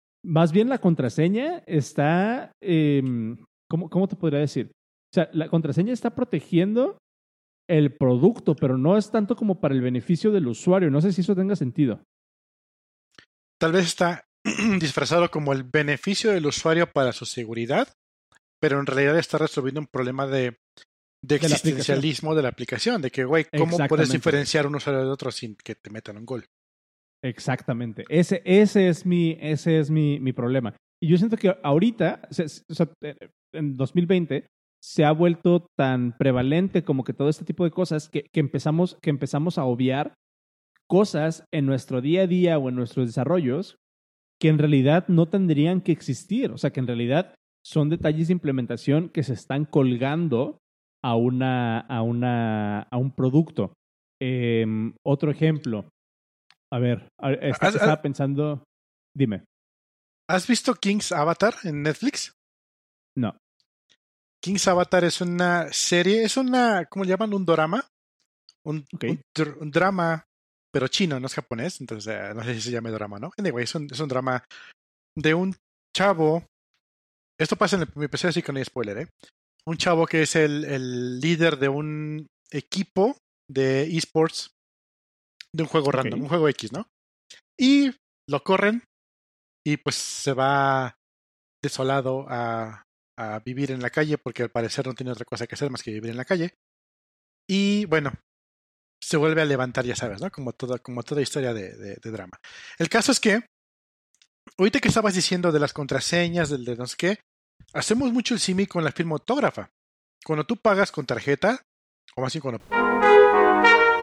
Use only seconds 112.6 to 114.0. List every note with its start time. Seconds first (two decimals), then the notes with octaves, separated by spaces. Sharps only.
112.72 G#3 B3 F4 A#4
113.01 G#4 B4
113.32 G#3 D#4 F#4
113.62 A#4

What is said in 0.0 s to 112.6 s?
Más bien la contraseña está, em, ¿cómo, ¿cómo te podría decir? O sea, la contraseña está protegiendo el producto, pero no es tanto como para el beneficio del usuario. No sé si eso tenga sentido. Tal vez está disfrazado como el beneficio del usuario para su seguridad, pero en realidad está resolviendo un problema de, de la existencialismo de la aplicación, de que, güey, ¿cómo puedes diferenciar un usuario de otro sin que te metan un gol? Exactamente. Ese, ese es, mi, ese es mi, mi problema. Y yo siento que ahorita, o sea, eh, en 2020, se ha vuelto tan prevalente como que todo este tipo de cosas que, que, empezamos, que empezamos a obviar cosas en nuestro día a día o en nuestros desarrollos que en realidad no tendrían que existir. O sea, que en realidad son detalles de implementación que se están colgando a, una, a, una, a un producto. Em, otro ejemplo. A ver, esta- estaba pensando. Dime. ¿Has visto King's Avatar en Netflix? No. King's Avatar es una serie, es una, ¿cómo le llaman? Un dorama. Un, dr- un drama, pero chino, no es japonés, entonces eh, no sé si se llama drama, ¿no? Anyway, es un, es un drama de un chavo. Esto pasa en el, mi PC, así que no hay spoiler, ¿eh? Un chavo que es el, el líder de un equipo de esports de un juego random, un juego X, ¿no? Y lo corren y pues se va desolado a, a vivir en la calle porque al parecer no tiene otra cosa que hacer más que vivir en la calle. Y bueno, se vuelve a levantar, ya sabes, ¿no? Como toda, como toda historia de, de- de drama. El caso es que, ahorita que estabas diciendo de las contraseñas, del de no sé qué, hacemos mucho el símil con la firma autógrafa. Cuando tú pagas con tarjeta, o más bien cuando